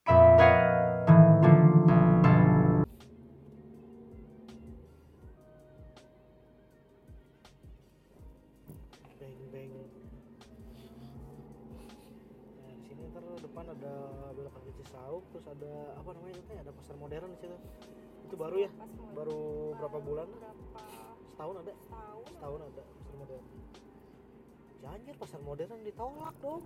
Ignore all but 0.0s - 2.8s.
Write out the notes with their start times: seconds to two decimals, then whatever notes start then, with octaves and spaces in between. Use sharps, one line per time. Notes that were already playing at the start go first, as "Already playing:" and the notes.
0.06 F2 A#2 E5 B5 D7
0.38 A#4 B4 C#5 D#5 F5 F#5
1.07 A2 D#3 E3
1.42 D3 F3 A#3 F4
1.88 B1
2.24 G1 B2 F4 A4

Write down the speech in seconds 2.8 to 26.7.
Beng beng. Nah di sini ntar depan ada belokan ke Cisauk terus ada apa namanya itu teh? Ada pasar modern di situ itu baru ya? Pas mau- baru berapa bulan? Berapa? Setahun ada? Tahun setahun ada pasar modern. Janjir pasar modern ditolak dong.